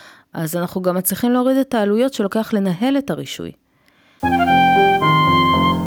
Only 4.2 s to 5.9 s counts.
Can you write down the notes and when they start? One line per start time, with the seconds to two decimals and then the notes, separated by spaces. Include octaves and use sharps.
4.23 F2 G#5
4.31 G5
4.38 F5
4.46 F1 G5
4.76 G3
5.01 D#3 C6
5.27 F2
5.53 F1